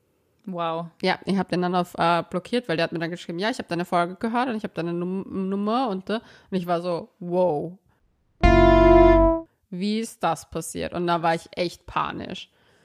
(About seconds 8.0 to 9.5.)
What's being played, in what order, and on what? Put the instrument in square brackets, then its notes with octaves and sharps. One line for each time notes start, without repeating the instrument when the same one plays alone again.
[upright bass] F#1 [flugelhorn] E4 [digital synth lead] F4